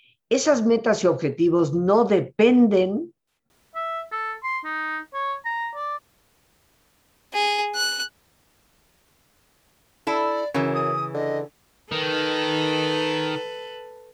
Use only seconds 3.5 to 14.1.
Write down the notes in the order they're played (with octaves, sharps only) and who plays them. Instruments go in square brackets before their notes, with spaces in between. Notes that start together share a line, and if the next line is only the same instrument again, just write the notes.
[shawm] E5
A4
C6
D#4
C#5
A#5
D5
[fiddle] G#4
F#6
[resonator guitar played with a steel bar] E4 A4 [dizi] D5
[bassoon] F#2 [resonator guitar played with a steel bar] C#3 E3
[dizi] D#6
[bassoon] D3 [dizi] D#5
[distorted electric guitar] D#3 [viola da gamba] A4 B4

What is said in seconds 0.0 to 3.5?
esas metas y objetivos no dependen